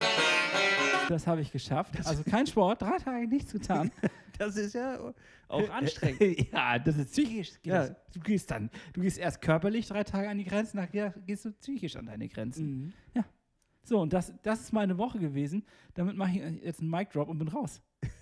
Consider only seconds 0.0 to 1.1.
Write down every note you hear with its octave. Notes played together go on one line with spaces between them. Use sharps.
F#3 A3
F3 A#3 D#4
F#3 G3
C#3 G#3
F#4